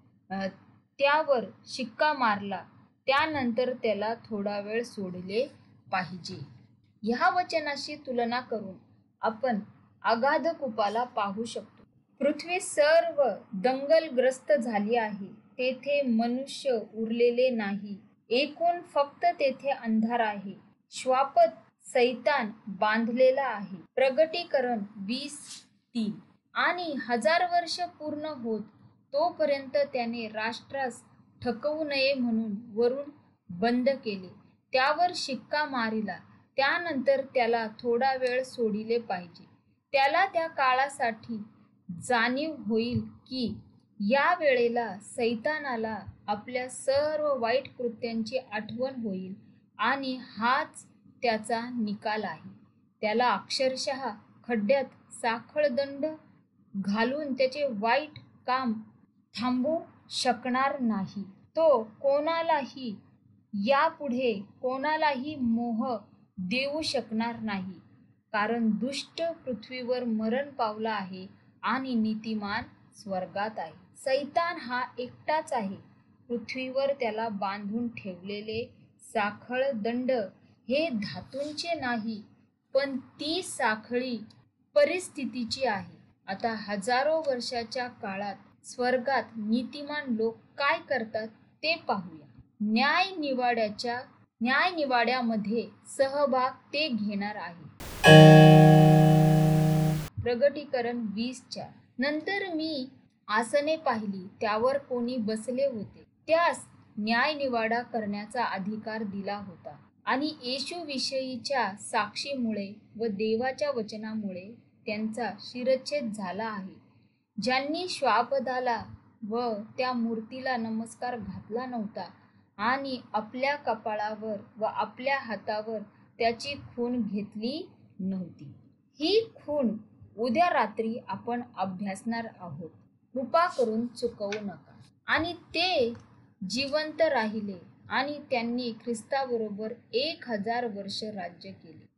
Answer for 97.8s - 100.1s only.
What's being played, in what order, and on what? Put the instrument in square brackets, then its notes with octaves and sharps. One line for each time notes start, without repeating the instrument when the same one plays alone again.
[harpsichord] D#3 F#3 F#4 G#5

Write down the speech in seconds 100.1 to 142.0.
प्रगटीकरण वीस चार नंतर मी आसने पाहिली त्यावर कोणी बसले होते. त्यास न्याय निवाडा करण्याचा अधिकार दिला होता. आणि येशू विषयीच्या साक्षीमुळे व देवाच्या वचनामुळे त्यांचा शिरच्छेद झाला आहे. ज्यांनी श्वापदाला व त्या मूर्तीला नमस्कार घातला नव्हता आणि आपल्या कपाळावर व आपल्या हातावर त्याची खून घेतली नव्हती. ही खून उद्या रात्री आपण अभ्यासणार आहोत. कृपा करून चुकवू नका. आणि ते जिवंत राहिले आणि त्यांनी ख्रिस्ताबरोबर एक हजार वर्ष राज्य केले.